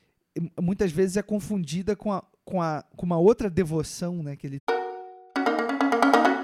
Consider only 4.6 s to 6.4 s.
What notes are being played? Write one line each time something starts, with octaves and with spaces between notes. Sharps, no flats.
F#4 A#4
C#4 F#4
A#3 D#4
A#3
C#4
C#4
A#3
C#4
A#3 D#4
C#4 F#4